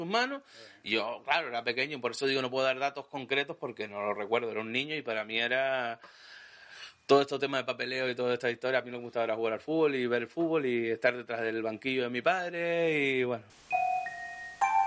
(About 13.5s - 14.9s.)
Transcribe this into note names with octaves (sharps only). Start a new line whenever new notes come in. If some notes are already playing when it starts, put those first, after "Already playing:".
F5 F#5 D#7
A#6
G5 A5 C6 D7